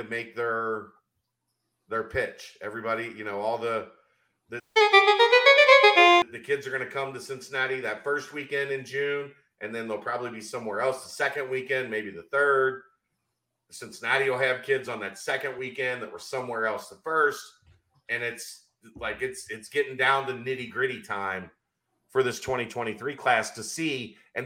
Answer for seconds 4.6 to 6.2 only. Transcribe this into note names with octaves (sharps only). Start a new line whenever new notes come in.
A4
G#4
G4
G#4
A#4
B4
C#5
D5
C5
C#5
G#4
F4